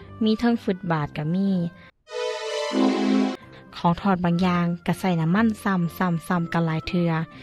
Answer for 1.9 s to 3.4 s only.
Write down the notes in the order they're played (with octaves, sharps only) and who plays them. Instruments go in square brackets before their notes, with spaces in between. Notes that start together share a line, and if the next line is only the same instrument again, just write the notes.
[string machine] A4 B4 D#5
A4 D5 B5 C6
G#3 C4 E4 F#4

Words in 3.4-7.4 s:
ของทอดบางอย่างก็ใส่น้ำมันซ้ำซ้ำซ้ำกันหลายเทือ